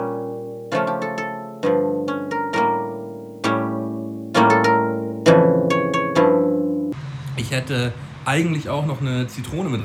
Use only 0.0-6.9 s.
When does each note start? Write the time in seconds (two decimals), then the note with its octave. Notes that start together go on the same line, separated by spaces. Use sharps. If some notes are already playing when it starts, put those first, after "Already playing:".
Already playing: A#2 G3 C#4
0.72 C#3 F3 A3 C#4 F4
0.87 G4
1.02 A4
1.18 A4
1.63 G2 D3 F3
2.08 C#4
2.31 A#4
2.53 A2 G3 A#3 A#4
3.44 A2 G3 C#4 G4
4.34 A2 G3 A#3 C#4 F4
4.50 A4
4.64 A#4
5.26 F2 C#3 E3
5.70 C#5
5.94 C#5
6.15 G2 F3 C#4 E4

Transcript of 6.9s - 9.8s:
ich hätte eigentlich auch noch eine Zitrone mit